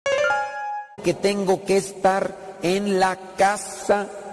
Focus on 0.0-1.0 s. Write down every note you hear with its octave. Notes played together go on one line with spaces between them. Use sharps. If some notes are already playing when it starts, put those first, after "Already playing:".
C#5
C5
D5
F6
G#5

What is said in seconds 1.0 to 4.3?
que tengo que estar en la casa